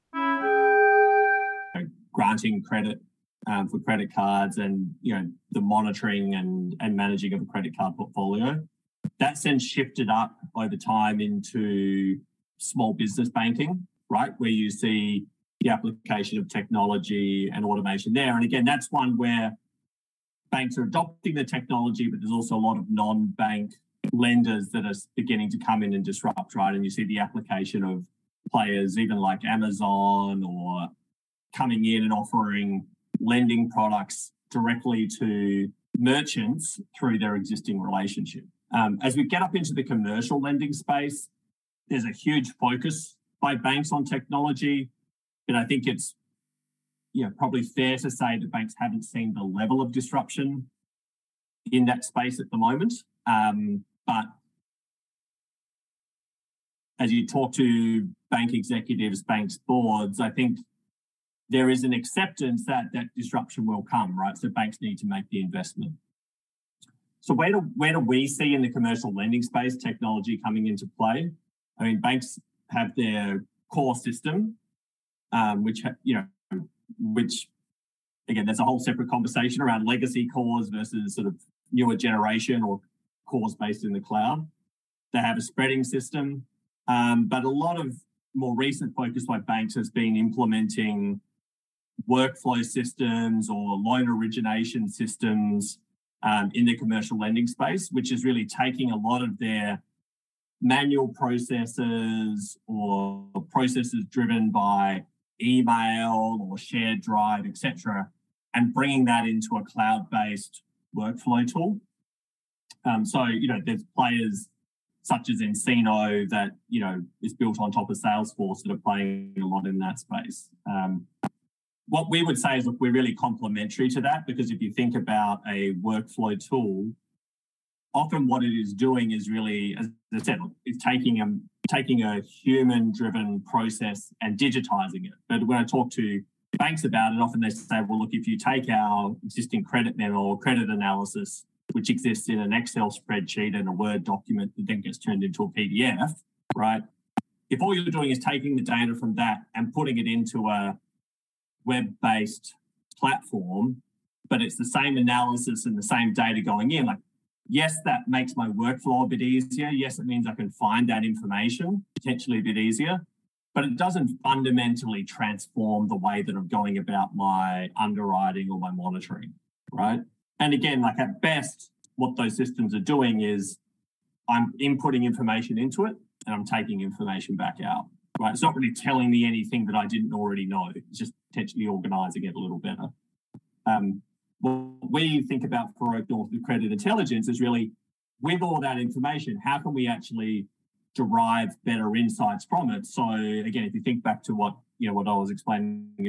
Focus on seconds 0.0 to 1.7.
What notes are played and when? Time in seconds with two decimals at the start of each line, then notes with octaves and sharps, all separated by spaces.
0.14 C#4 E4
0.42 G#4 G5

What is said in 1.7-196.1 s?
know granting credit um, for credit cards and you know the monitoring and and managing of a credit card portfolio. That's then shifted up over time into small business banking, right, where you see the application of technology and automation there. And again, that's one where banks are adopting the technology, but there's also a lot of non-bank lenders that are beginning to come in and disrupt, right? And you see the application of players, even like Amazon or coming in and offering lending products directly to merchants through their existing relationship. Um, as we get up into the commercial lending space, there's a huge focus by banks on technology. And I think it's know, probably fair to say that banks haven't seen the level of disruption in that space at the moment. Um, but as you talk to bank executives, banks boards, I think there is an acceptance that that disruption will come, right? So banks need to make the investment. So where do where do we see in the commercial lending space technology coming into play? I mean, banks have their core system, um, which you know, which again, there's a whole separate conversation around legacy cores versus sort of newer generation or cores based in the cloud. They have a spreading system, um, but a lot of more recent focus by banks has been implementing workflow systems or loan origination systems um, in the commercial lending space, which is really taking a lot of their manual processes or processes driven by email or shared drive, etc., and bringing that into a cloud-based workflow tool. Um, so, you know, there's players such as nCino that, you know, is built on top of Salesforce that are playing a lot in that space. Um, what we would say is, look, we're really complementary to that because if you think about a workflow tool, often what it is doing is really, as I said, it's taking a taking a human-driven process and digitizing it. But when I talk to banks about it, often they say, well, look, if you take our existing credit memo or credit analysis, which exists in an Excel spreadsheet and a Word document that then gets turned into a PDF, right? If all you're doing is taking the data from that and putting it into a web-based platform, but it's the same analysis and the same data going in, like yes, that makes my workflow a bit easier. Yes, it means I can find that information potentially a bit easier, but it doesn't fundamentally transform the way that I'm going about my underwriting or my monitoring, right? And again, like at best, what those systems are doing is I'm inputting information into it and I'm taking information back out, right? It's not really telling me anything that I didn't already know. It's just potentially organizing it a little better. Um, what we think about for North Credit Intelligence is really with all that information, how can we actually derive better insights from it? So again, if you think back to what you know what I was explaining